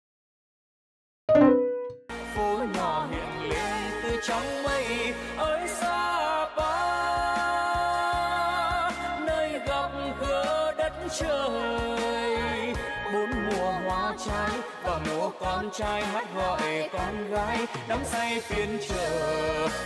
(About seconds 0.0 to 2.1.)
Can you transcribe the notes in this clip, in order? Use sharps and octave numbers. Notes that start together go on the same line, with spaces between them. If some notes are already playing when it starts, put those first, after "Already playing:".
D#5
D4
C4
B4